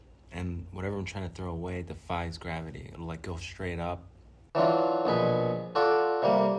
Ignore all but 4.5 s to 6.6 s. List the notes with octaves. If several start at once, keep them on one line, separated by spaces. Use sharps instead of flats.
E3 F#3 D4 F4
A#1 B2 G#4 B5
F4 F#4 A4 D5
C3 G3 A#3